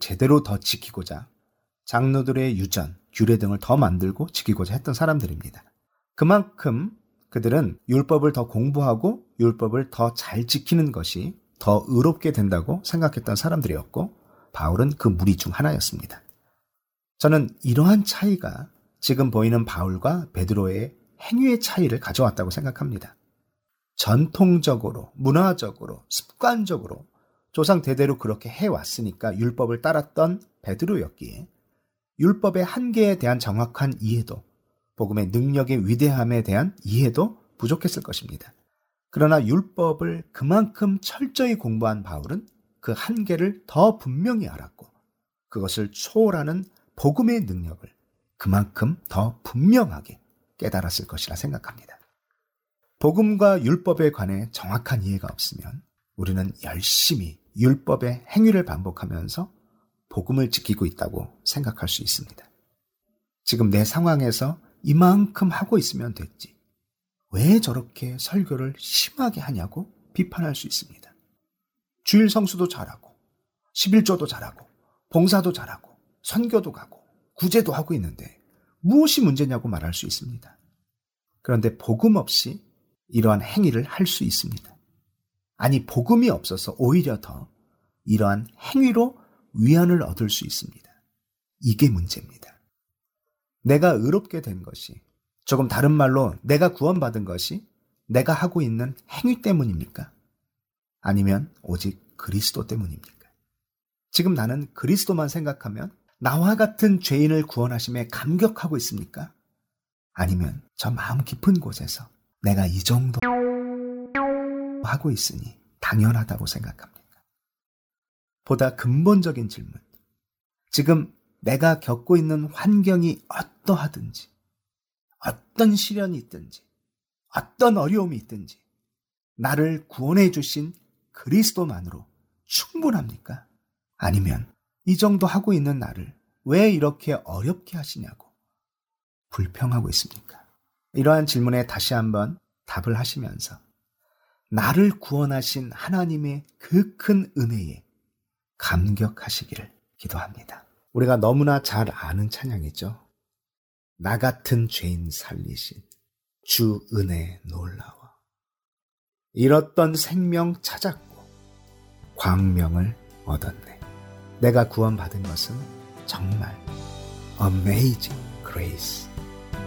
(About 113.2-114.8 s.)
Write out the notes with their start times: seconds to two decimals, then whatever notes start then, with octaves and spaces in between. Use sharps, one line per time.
113.22 B3
114.15 C#4